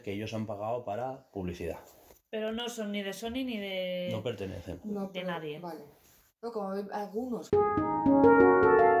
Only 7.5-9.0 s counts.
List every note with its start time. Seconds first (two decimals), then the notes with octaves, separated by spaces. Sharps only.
7.53 G#4
7.77 D#4
8.06 C#4
8.24 A#4
8.40 F#4
8.63 A4
8.79 F5